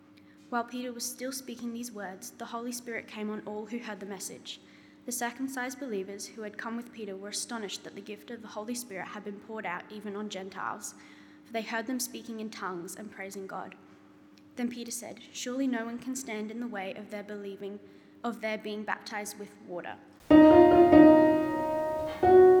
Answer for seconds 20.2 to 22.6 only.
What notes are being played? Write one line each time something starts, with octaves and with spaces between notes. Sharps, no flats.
D#4
F4
F4
D#4
F#4